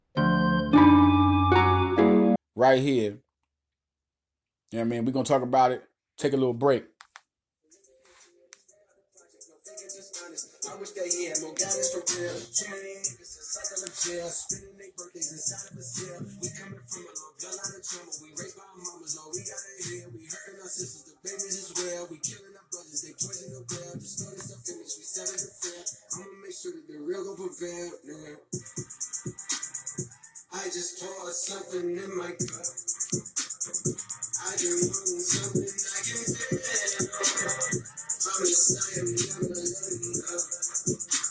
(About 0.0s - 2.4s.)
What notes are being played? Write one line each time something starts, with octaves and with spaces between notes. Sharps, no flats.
D2 F3 C6 G6
F#2 D4 D#4 G#5 B5 D6
F#4 A#5
G3 A#3 E4 G#4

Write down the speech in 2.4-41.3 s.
right here. You know what I mean? We're gonna talk about it. Take a little break. I wish they had more guidance for real. Of jail, spending their birthdays inside of a cell. We coming from a long of trouble. We raised by our mamas, no, we got it here. We hurting our sisters, the babies as well. We killing brothers, they poison the well. Destroy this stuff finish, we set it to fail. I'ma make sure that the real gon' prevail. Yeah. I just poured something in my cup. I just want something I can feel. Promise I am never letting up.